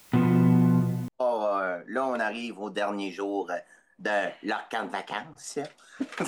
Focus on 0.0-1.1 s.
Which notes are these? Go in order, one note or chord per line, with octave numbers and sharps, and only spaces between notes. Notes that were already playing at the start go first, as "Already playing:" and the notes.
B2 F3 B3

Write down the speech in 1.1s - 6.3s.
euh, là, on arrive au dernier jour euh, de leur camp de vacances.